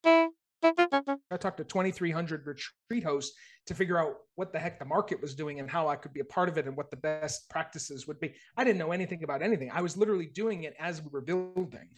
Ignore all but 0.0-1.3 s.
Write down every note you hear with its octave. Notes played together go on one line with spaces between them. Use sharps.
E4
E4
F4
C#4
C#4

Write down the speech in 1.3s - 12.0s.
I talked to 2,300 retreat hosts to figure out what the heck the market was doing and how I could be a part of it and what the best practices would be. I didn't know anything about anything. I was literally doing it as we were building.